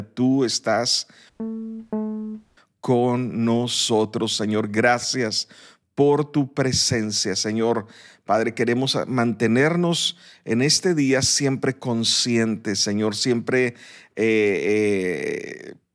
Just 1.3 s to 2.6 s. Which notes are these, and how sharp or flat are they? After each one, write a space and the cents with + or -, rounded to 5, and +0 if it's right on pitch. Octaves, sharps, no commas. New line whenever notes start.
A3 +25
A3 -35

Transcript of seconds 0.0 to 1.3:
Tú estás